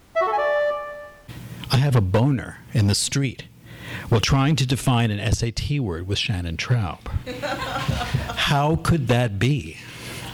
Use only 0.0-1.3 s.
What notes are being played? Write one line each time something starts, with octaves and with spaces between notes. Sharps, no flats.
E5
F#4
A4
G#5
D5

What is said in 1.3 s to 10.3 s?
I have a boner in the street while trying to define an SAT word with Shannon Traub. How could that be?